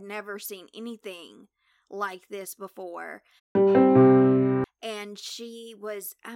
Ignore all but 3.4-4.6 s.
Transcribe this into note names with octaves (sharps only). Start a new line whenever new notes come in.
G3
C4
C3